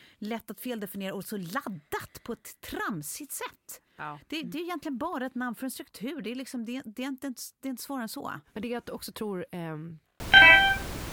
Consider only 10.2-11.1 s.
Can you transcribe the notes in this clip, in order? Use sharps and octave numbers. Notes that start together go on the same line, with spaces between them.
G5
E4
G5